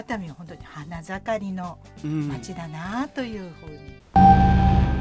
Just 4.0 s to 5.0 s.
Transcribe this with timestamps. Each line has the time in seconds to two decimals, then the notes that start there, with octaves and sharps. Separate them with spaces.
4.16 D1 C2 F#2 G5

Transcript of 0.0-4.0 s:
熱海は本当に花盛りのうん。街だなというふうに、